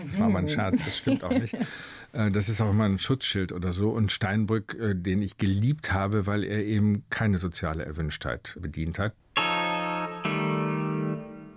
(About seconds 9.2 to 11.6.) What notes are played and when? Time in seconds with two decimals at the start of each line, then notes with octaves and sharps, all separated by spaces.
9.37 F3 D#4 A4 C#5
10.25 D#3 G3 A3